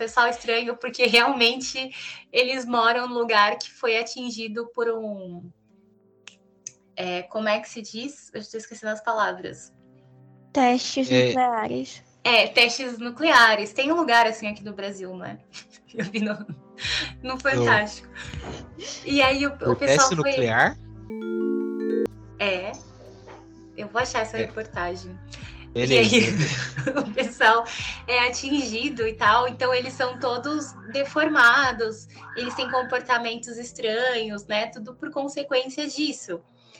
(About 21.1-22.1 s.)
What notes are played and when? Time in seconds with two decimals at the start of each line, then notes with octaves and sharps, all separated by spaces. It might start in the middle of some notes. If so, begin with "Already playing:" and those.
Already playing: A3 A4
21.21 F4
21.41 C#4
21.60 A3
21.80 A3 A4
21.90 G4 A#4